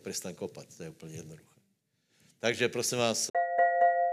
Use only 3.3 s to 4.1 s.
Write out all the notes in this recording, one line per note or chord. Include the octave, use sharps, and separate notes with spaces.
C5 F5
C5 F5
C5 F5